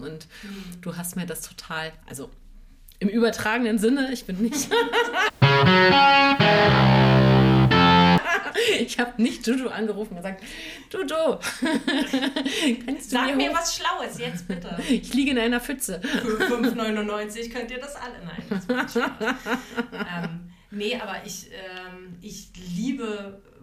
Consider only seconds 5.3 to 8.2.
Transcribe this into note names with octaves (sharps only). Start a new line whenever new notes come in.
C#3
F#3
C#4
E3 G#3
C2
F2 A4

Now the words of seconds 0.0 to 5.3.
Und mhm. du hast mir das total, also im übertragenen Sinne, ich bin nicht,